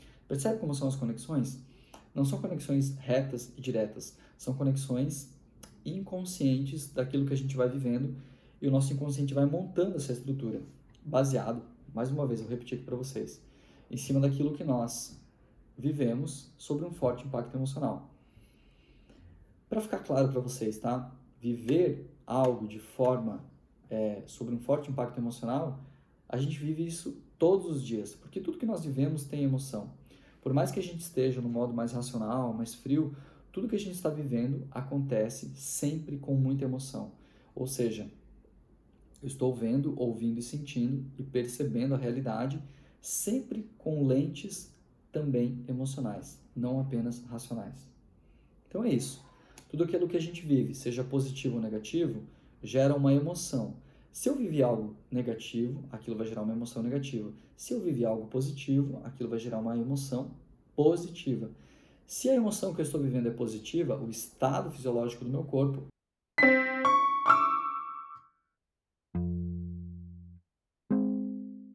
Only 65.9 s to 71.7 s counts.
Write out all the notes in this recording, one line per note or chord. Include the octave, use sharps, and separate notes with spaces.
C4 B6
C#6
C#6 D6 E6
F2
G#3 C4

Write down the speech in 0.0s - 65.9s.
Percebe como são as conexões? Não são conexões retas e diretas, são conexões inconscientes daquilo que a gente vai vivendo e o nosso inconsciente vai montando essa estrutura, baseado, mais uma vez eu repeti aqui para vocês, em cima daquilo que nós vivemos sobre um forte impacto emocional. Para ficar claro para vocês, tá? Viver algo de forma é, sobre um forte impacto emocional a gente vive isso todos os dias, porque tudo que nós vivemos tem emoção. Por mais que a gente esteja no modo mais racional, mais frio, tudo que a gente está vivendo acontece sempre com muita emoção. Ou seja, eu estou vendo, ouvindo e sentindo e percebendo a realidade sempre com lentes também emocionais, não apenas racionais. Então é isso. Tudo aquilo que a gente vive, seja positivo ou negativo, gera uma emoção. Se eu vivi algo negativo, aquilo vai gerar uma emoção negativa. Se eu vivi algo positivo, aquilo vai gerar uma emoção positiva. Se a emoção que eu estou vivendo é positiva, o estado fisiológico do meu corpo